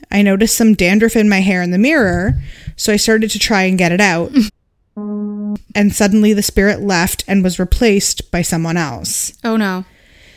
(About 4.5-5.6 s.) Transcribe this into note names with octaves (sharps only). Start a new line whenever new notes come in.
G#3